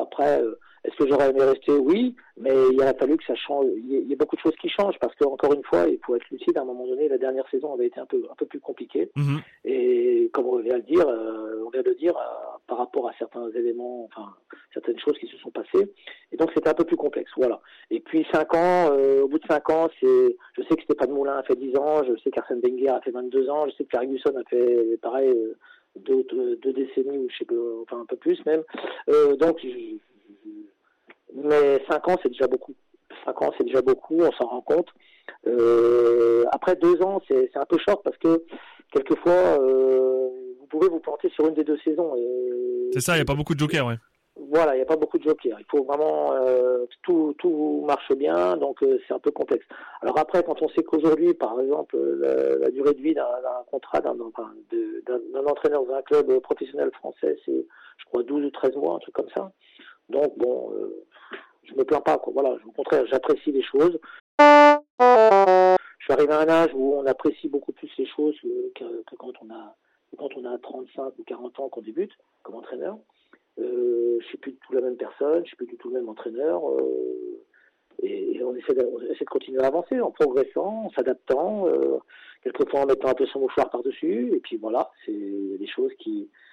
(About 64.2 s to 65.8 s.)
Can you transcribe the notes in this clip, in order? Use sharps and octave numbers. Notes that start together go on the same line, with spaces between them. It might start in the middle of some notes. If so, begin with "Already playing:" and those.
D4
B3
A3
G3
F#3